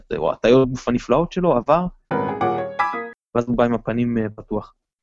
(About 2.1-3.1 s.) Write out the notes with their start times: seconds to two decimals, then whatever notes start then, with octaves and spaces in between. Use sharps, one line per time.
2.11 D#1 G#1 C#4 A#4 B4
2.28 G#4
2.41 D#1 A#2 G#4 C#5 F#5 D6
2.58 C#5
2.79 G#5 B5 D6 E6 G#6 B6
2.93 A#3 D#6